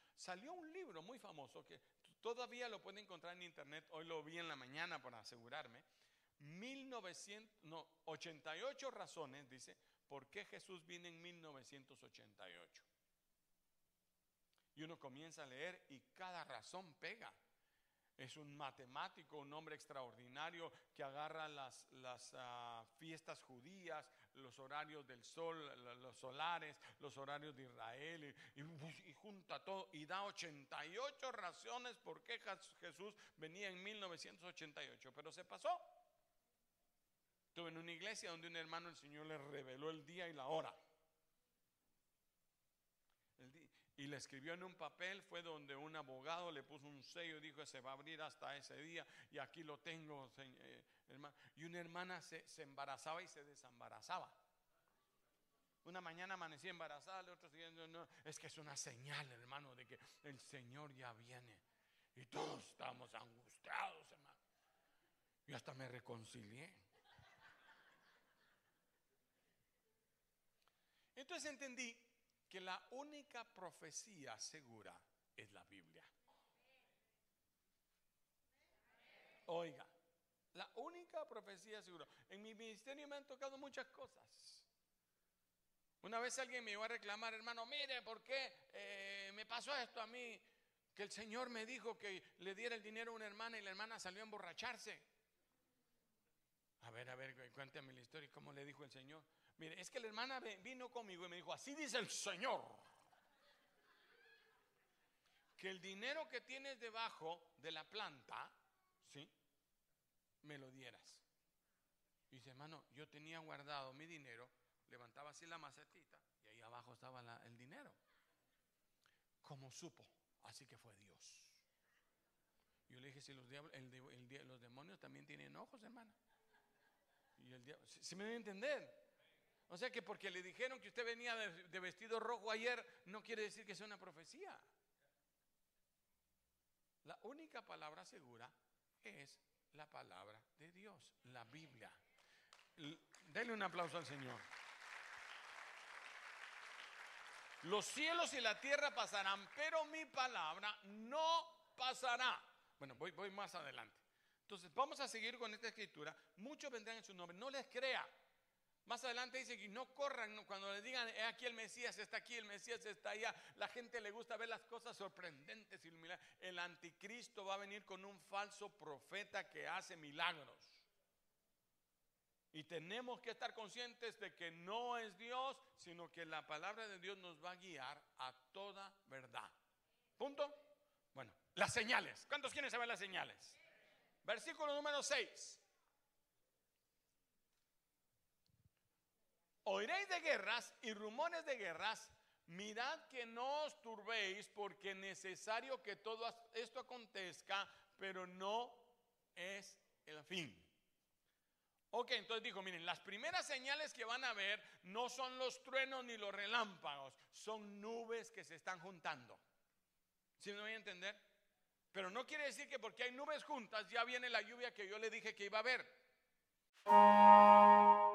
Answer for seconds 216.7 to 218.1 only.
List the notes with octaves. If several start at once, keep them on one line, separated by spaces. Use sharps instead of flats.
G#3 A#5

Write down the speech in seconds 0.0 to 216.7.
Salió un libro muy famoso que todavía lo pueden encontrar en internet, hoy lo vi en la mañana para asegurarme. 1988 razones, dice, por qué Jesús viene en 1988. Y uno comienza a leer y cada razón pega. Es un matemático, un hombre extraordinario que agarra las, las ah, fiestas judías, los horarios del sol, los solares, los horarios de Israel y, junta todo y da 88 razones por qué Jesús venía en 1988. Pero se pasó. Estuve en una iglesia donde un hermano el Señor le reveló el día y la hora. El día, y le escribió en un papel, fue donde un abogado le puso un sello y dijo, se va a abrir hasta ese día y aquí lo tengo, eh, Y una hermana se, embarazaba y se desembarazaba. Una mañana amanecí embarazada, otro día no, no, es que es una señal, hermano, de que el Señor ya viene. Y todos estamos angustiados, hermano. Y hasta me reconcilié. Entonces entendí que la única profecía segura es la Biblia. Oiga, la única profecía segura. En mi ministerio me han tocado muchas cosas. Una vez alguien me iba a reclamar, hermano, mire, ¿por qué eh, me pasó esto a mí? Que el Señor me dijo que le diera el dinero a una hermana y la hermana salió a emborracharse. A ver, a ver, cuéntame la historia. ¿Cómo le dijo el Señor? Mire, es que la hermana vino conmigo y me dijo, así dice el Señor. Que el dinero que tienes debajo de la planta, ¿sí? Me lo dieras. Y dice, hermano, yo tenía guardado mi dinero levantaba así la macetita y ahí abajo estaba el dinero. Como supo, así que fue Dios. Yo le dije, si los, diablos, los demonios también tienen ojos, hermana. Y el diablo, si, me debe entender. O sea que porque le dijeron que usted venía de, vestido rojo ayer, no quiere decir que sea una profecía. La única palabra segura es la palabra de Dios, la Biblia. Denle un aplauso al Señor. Los cielos y la tierra pasarán, pero mi palabra no pasará. Bueno, voy, voy más adelante. Entonces, vamos a seguir con esta escritura. Muchos vendrán en su nombre. No les crea. Más adelante dice que no corran cuando le digan, aquí el Mesías está aquí, el Mesías está allá. La gente le gusta ver las cosas sorprendentes y El anticristo va a venir con un falso profeta que hace milagros. Y tenemos que estar conscientes de que no es Dios, sino que la palabra de Dios nos va a guiar a toda verdad. ¿Punto? Bueno, las señales. ¿Cuántos quieren saber las señales? Versículo número 6. Oiréis de guerras y rumores de guerras. Mirad que no os turbéis porque es necesario que todo esto acontezca, pero no es el fin. Ok, entonces dijo, miren, las primeras señales que van a ver no son los truenos ni los relámpagos, son nubes que se están juntando. ¿Sí me voy a entender? Pero no quiere decir que porque hay nubes juntas ya viene la lluvia que yo le dije que iba a haber.